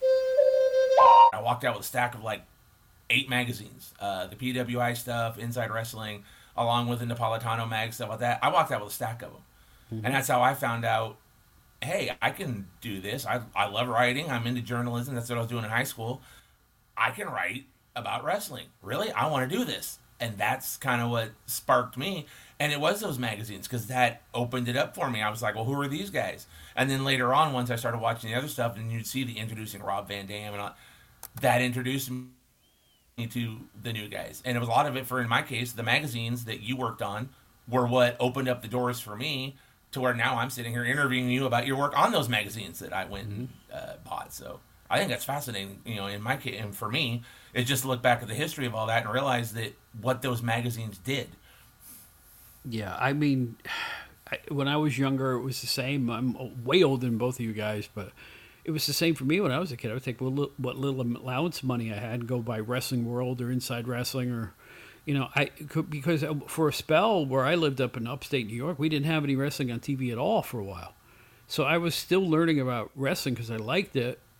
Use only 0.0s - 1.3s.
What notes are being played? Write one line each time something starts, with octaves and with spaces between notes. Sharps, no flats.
C5
D5
C5
C5
C5
C6
A#5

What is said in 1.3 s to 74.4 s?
I walked out with a stack of like eight magazines, uh, the PWI stuff, Inside Wrestling, along with the Napolitano mag stuff like that. I walked out with a stack of them, mm-hmm. and that's how I found out. Hey, I can do this. I I love writing. I'm into journalism. That's what I was doing in high school. I can write about wrestling. Really, I want to do this and that's kind of what sparked me. And it was those magazines because that opened it up for me. I was like well who are these guys? And then later on once i started watching the other stuff and you'd see the introducing rob van dam and all, that introduced me to the new guys. And it was a lot of it for in my case the magazines that you worked on were what opened up the doors for me to where now i'm sitting here interviewing you about your work on those magazines that i went and uh, bought so I think that's fascinating. You know, in my case, and for me, is just look back at the history of all that and realize that what those magazines did. Yeah, I mean, I, when I was younger, it was the same. I'm way older than both of you guys, but it was the same for me when I was a kid. I would take what little, allowance money I had, and go buy Wrestling World or Inside Wrestling, or you know, I could because for a spell where I lived up in upstate New York, we didn't have any wrestling on TV at all for a while. So I was still learning about wrestling because I liked it,